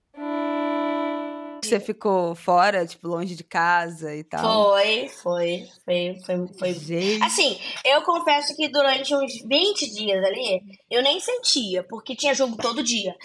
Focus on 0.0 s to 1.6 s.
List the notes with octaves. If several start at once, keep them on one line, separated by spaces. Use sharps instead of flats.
D4 E4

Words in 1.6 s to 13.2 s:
que você ficou fora, tipo, longe de casa e tal. Foi, foi, foi, foi, foi. Gente. Assim, eu confesso que durante uns 20 dias ali, eu nem sentia, porque tinha jogo todo dia.